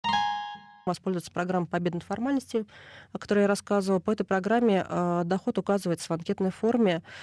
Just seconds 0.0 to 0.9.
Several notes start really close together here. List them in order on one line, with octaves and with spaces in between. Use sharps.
A#5 C6 G#5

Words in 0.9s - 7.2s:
воспользоваться программой победной формальности, о которой я рассказывала. По этой программе э, доход указывается в анкетной форме.